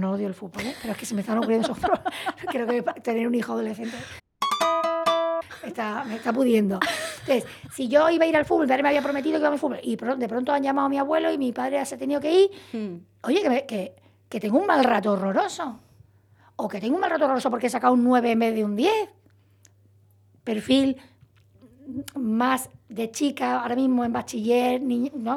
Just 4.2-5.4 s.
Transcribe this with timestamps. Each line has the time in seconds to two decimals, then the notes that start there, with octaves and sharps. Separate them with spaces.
4.42 C#6
4.51 D6
4.61 E4 D#6
4.84 E4
5.06 E4 D6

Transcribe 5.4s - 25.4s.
está, me está pudiendo. Entonces, si yo iba a ir al fútbol, mi padre me había prometido que iba al fútbol, y de pronto han llamado a mi abuelo y mi padre se ha tenido que ir, hmm. oye, que, que, que tengo un mal rato horroroso o que tengo un mal rato horroroso porque he sacado un 9 en vez de un 10. Perfil más de chica, ahora mismo en bachiller, ¿no?